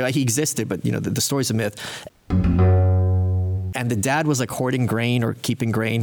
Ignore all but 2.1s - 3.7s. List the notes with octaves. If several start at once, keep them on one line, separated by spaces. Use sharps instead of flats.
F#2
F2
F#2